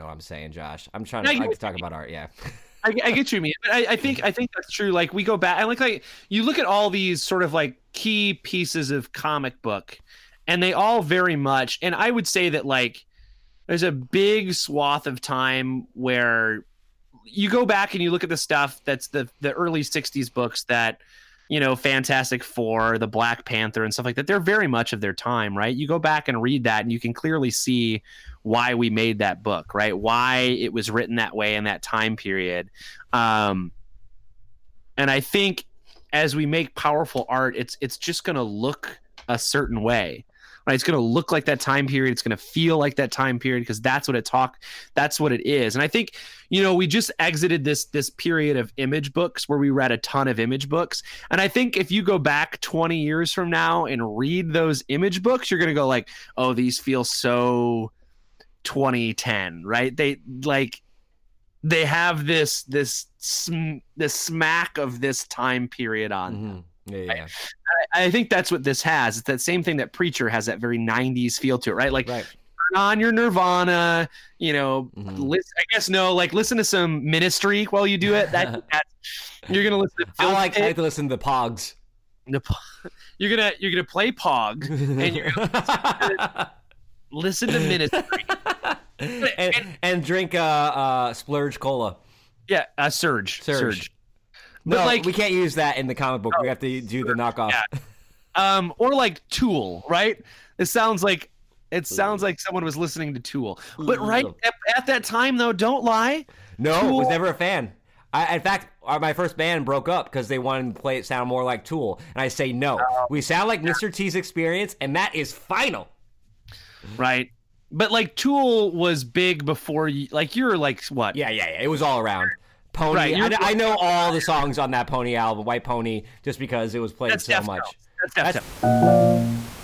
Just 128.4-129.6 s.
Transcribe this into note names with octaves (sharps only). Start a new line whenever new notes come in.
A#2 D#5 F#5
F3 F#5
D5 F5
A#2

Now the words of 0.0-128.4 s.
what I'm saying, Josh. I'm trying to I talk about art. Yeah. I, I get you, mean. But I, I think I think that's true. Like we go back, and like like you look at all these sort of like key pieces of comic book, and they all very much. And I would say that like there's a big swath of time where you go back and you look at the stuff that's the the early '60s books that you know Fantastic Four, the Black Panther, and stuff like that. They're very much of their time, right? You go back and read that, and you can clearly see why we made that book, right? Why it was written that way in that time period. Um, and I think as we make powerful art, it's it's just going to look a certain way. Right? It's going to look like that time period. It's going to feel like that time period because that's what it talk. That's what it is. And I think you know we just exited this this period of image books where we read a ton of image books. And I think if you go back 20 years from now and read those image books, you're going to go like, oh, these feel so 2010, right? They like they have this this sm- this smack of this time period on. Mm-hmm. them. Yeah, yeah. I, I think that's what this has. It's that same thing that Preacher has that very 90s feel to it, right? Like Right. turn on your Nirvana, you know, Mhm. listen, I guess no, like listen to some Ministry while you do it. That, you're gonna listen to I like, I like to listen to the Pogs. the you're gonna you're gonna play Pog and you're gonna listen to Ministry. and, and drink uh, uh, splurge cola. Yeah, uh, Surge, Surge. Surge. But no, like, we can't use that in the comic book. we have to do the knockoff. Yeah. um, or like Tool, right? It sounds like it sounds like someone was listening to Tool. But right at, at that time, though, don't lie. No, Tool- was never a fan. I, in fact, our, my first band broke up because they wanted to play it sound more like Tool, and I say no. Oh. We sound like Mr. T's experience, and that is final. right? But like Tool was big before you. Like you're like what? Yeah, yeah, yeah. It was all around. Pony. Right, I, I know all the songs on that Pony album, White Pony, just because it was played That's so Deftones. much. That's Deftones.